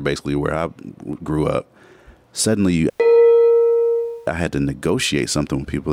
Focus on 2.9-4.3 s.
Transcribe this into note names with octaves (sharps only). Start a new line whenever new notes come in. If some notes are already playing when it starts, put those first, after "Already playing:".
A#4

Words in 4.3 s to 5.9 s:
I had to negotiate something with people